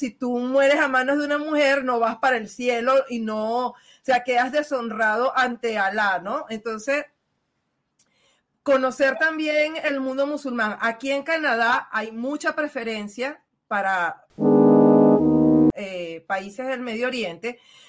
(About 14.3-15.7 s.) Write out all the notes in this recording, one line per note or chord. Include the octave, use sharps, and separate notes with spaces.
D#3 G#3 B3 D4 G#4
D#2 D#3 B3 D#4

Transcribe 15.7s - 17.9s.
eh, países del Medio Oriente.